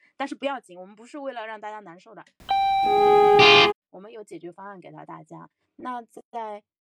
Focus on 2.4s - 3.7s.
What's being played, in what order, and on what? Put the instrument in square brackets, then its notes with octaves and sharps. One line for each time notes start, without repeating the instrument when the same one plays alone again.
[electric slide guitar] G5
[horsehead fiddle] G#4
[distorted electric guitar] F4 G4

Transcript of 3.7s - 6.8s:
我们有解决方案给到大家。那在